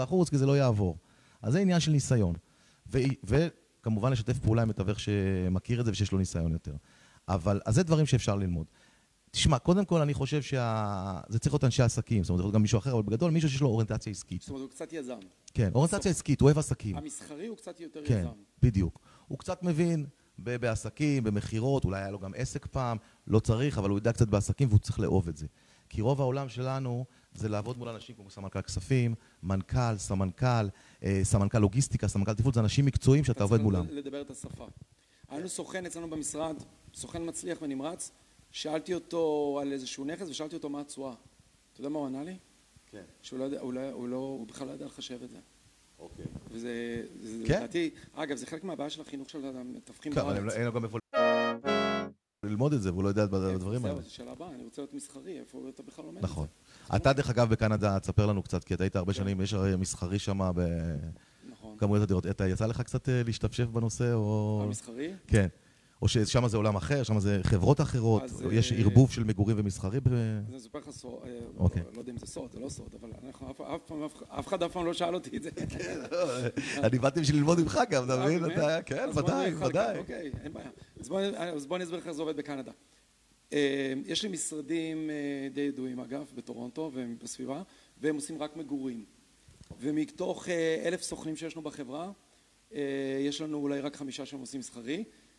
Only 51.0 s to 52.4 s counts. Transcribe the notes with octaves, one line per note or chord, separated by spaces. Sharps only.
A#2 A#3 C#4 D#5
F#2 C#3 G#3 C#4 E5